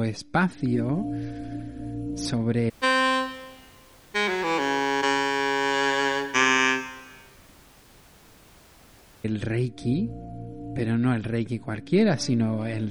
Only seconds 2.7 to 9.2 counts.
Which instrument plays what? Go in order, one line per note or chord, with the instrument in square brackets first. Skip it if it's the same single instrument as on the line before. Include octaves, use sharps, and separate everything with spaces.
[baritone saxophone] C4
G#3
F#3
E3
C#3
C#3
C3